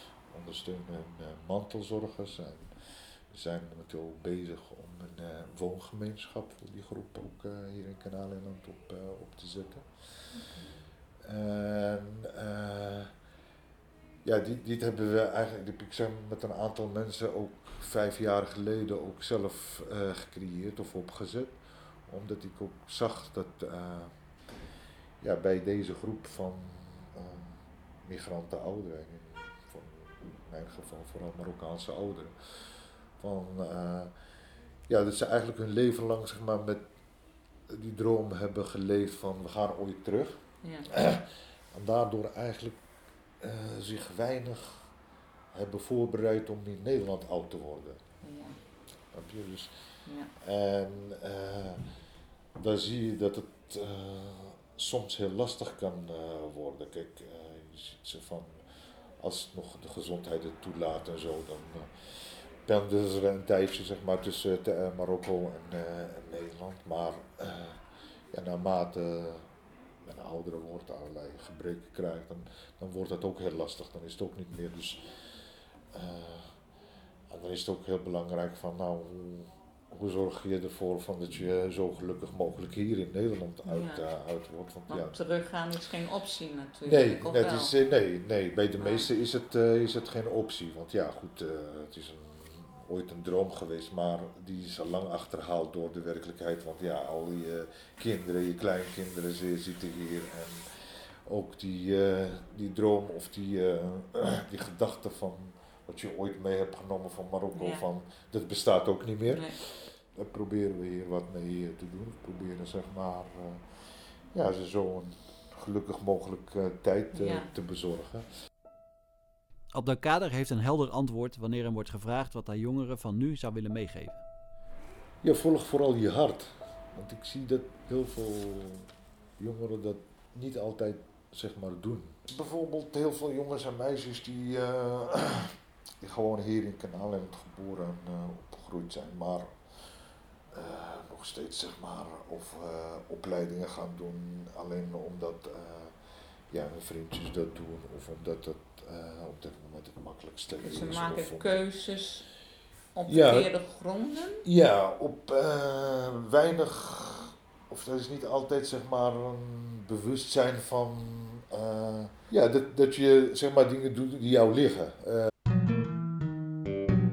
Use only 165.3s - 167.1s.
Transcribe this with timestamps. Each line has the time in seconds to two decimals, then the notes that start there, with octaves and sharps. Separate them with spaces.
165.46 A#2 F3 F#3
165.67 A#2 E3 A3 A#3
165.84 E3
166.21 D#3
166.66 G2
166.89 G2 A#2 F3 F#3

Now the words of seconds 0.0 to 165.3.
We ondersteunen eh, mantelzorgers en we zijn momenteel ook bezig om een eh, woongemeenschap voor die groep ook hier in Kanalenland op, op te zetten. En ja, die, die hebben we eigenlijk, die heb ik zeg, met een aantal mensen ook vijf jaar geleden ook zelf eh, gecreëerd of opgezet omdat ik ook zag dat eh, ja, bij deze groep van eh, migranten ouderen, in, van, in mijn geval vooral Marokkaanse ouderen, van, eh, ja, dat ze eigenlijk hun leven lang zeg maar, met die droom hebben geleefd van we gaan ooit terug. Ja. En daardoor eigenlijk eh, zich weinig hebben voorbereid om in Nederland oud te worden. Ja. Je? Dus Ja. en eh, dan zie je dat het eh, soms heel lastig kan worden. Kijk, je ziet ze van, als nog de gezondheid het toelaat en zo, dan uh, pendelen ze een tijdje zeg maar, tussen Marokko en, en Nederland. Maar ja, naarmate men ouder wordt, allerlei gebreken krijgt, dan, dan wordt het ook heel lastig. Dan is het ook niet meer. Dus, eh, en dan is het ook heel belangrijk van, nou, hoe, zorg je ervoor van dat je zo gelukkig mogelijk hier in Nederland uit, Ja. eh, uit wordt? Want, Want ja, teruggaan is geen optie natuurlijk. nee, het is, eh, nee, nee, bij de Nee. meesten is het, is het geen optie. Want ja, goed, het is een, ooit een droom geweest, maar die is al lang achterhaald door de werkelijkheid. Want ja, al je kinderen, je kleinkinderen ze zitten hier en ook die, eh, die droom of die, eh, die gedachte van wat je ooit mee hebt genomen van Marokko, Ja. van, dat bestaat ook niet meer. Nee. Daar proberen we hier wat mee eh, te doen. We proberen zeg maar, eh, ja, ze zo een gelukkig mogelijk eh, tijd eh, Ja. te bezorgen. Abdelkader heeft een helder antwoord wanneer hem wordt gevraagd wat hij jongeren van nu zou willen meegeven. Ja, volg vooral je hart. Want ik zie dat heel veel jongeren dat niet altijd zeg maar doen. Bijvoorbeeld heel veel jongens en meisjes die, eh, die gewoon hier in Kanalenland geboren en eh, opgegroeid zijn, maar eh, nog steeds zeg maar of eh, opleidingen gaan doen alleen omdat eh, ja, hun vriendjes dat doen of omdat het eh, op dit moment het makkelijkste Dus is. ze maken keuzes op Ja. verkeerde gronden. Ja, op eh, weinig, of dat is niet altijd zeg maar een bewustzijn van, eh, ja, dat, dat je zeg maar dingen doet die jou liggen.